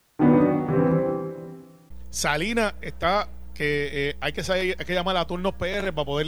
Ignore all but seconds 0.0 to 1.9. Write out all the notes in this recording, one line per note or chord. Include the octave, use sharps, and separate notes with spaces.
D#3 F#3 B3 D4 F#4
E3 G3 C4